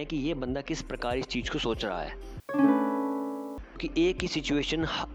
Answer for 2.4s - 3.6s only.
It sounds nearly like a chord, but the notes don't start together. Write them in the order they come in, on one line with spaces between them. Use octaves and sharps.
C#5 D4 C#4 A3 B4